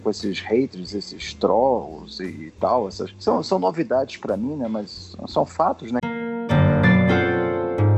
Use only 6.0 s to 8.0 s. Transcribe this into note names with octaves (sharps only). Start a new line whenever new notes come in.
A#3
G1 F#2 A#3 D5
B2 F#3 D5 A6 C7
C4 C#4 F4 A4 C5 F#5
G#2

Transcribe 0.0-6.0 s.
Com esses haters, esses trolls e tal. Essas, são, são novidades pra mim, né? Mas são fatos, né?